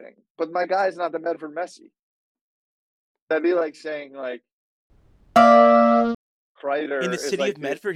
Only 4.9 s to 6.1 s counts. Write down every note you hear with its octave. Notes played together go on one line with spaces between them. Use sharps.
A#3 D5 E5 F5